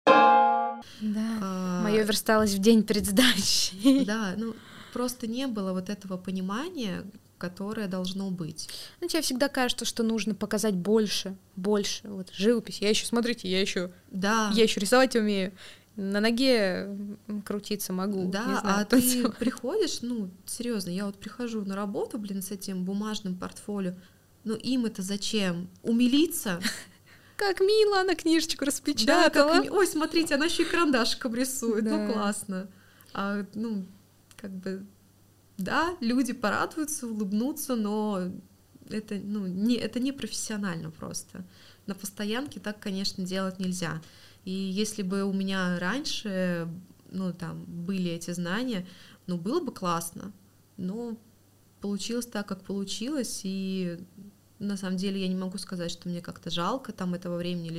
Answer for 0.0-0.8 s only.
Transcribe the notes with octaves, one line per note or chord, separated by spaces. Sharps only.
A#3 C5 G#5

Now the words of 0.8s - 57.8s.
Да. а, Мое версталось в день перед сдачей. Да, ну, просто не было вот этого понимания, которое должно быть. Ну, тебе всегда кажется, что нужно показать больше, больше. Вот живопись. Я еще, смотрите, я еще, Да, я еще рисовать умею. На ноге крутиться могу. да, не знаю, а ты танцевать. приходишь, ну, серьезно, я вот прихожу на работу, блин, с этим бумажным портфолио, ну, им это зачем? Умилиться? Как мило она книжечку Да, распечатала. как ми- Ой, смотрите, она еще и карандашиком рисует, Да. ну, классно. А, ну, как бы, да, люди порадуются, улыбнутся, но это, ну, не, это не профессионально просто. На постоянке так, конечно, делать нельзя. И если бы у меня раньше, ну, там, были эти знания, ну, было бы классно. Но получилось так, как получилось, и на самом деле я не могу сказать, что мне как-то жалко там этого времени или